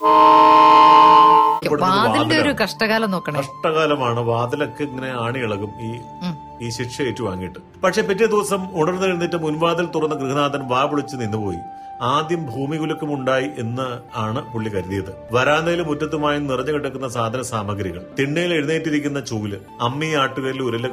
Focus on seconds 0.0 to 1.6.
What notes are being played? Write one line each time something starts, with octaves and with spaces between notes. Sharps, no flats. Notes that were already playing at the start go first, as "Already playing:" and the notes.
D#4 A4 C6